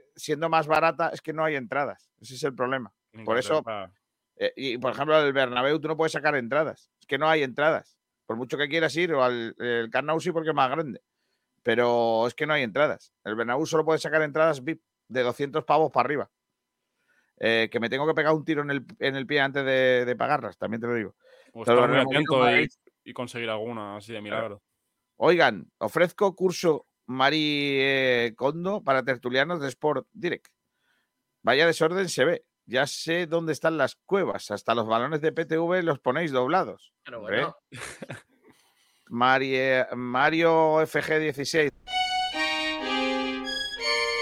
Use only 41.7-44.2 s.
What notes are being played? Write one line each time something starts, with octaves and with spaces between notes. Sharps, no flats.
F#5
D#4 G5 A#5 C#6
C4 G4 G#4
G#6
A#4 D5 C6 C#7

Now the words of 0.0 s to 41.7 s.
siendo más barata, es que no hay entradas. Ese es el problema. Por eso, eh, y por ejemplo, el Bernabéu tú no puedes sacar entradas. Es que no hay entradas. Por mucho que quieras ir, o al el Camp Nou sí porque es más grande. Pero es que no hay entradas. El Bernabéu solo puede sacar entradas VIP de 200 pavos para arriba. Eh, que me tengo que pegar un tiro en el, en el pie antes de, de pagarlas, también te lo digo. O Pero estar muy Remolinos atento Málaga y, conseguir alguna así de milagro. Oigan, ofrezco curso Mari Condo para tertulianos de Sport Direct. Vaya desorden se ve. Ya sé dónde están las cuevas. Hasta los balones de PTV los ponéis doblados. Pero bueno. Mari- eh, Mario FG16.